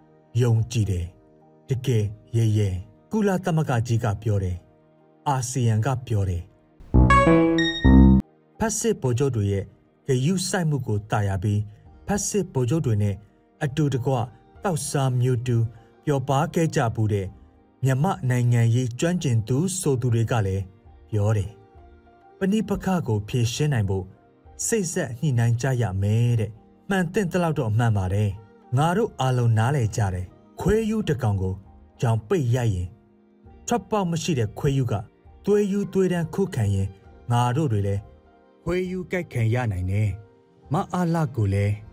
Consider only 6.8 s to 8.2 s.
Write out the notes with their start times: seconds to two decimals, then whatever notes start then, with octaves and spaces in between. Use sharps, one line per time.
6.94 B1
7.10 C#5
7.27 E3
7.58 A#6
7.85 C2